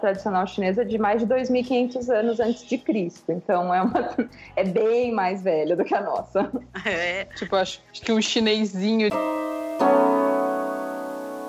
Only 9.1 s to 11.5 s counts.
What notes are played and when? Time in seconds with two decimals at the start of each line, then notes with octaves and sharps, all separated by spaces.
9.11 D#4 C5 D5 E5
9.79 F#3 A3 B3 C#4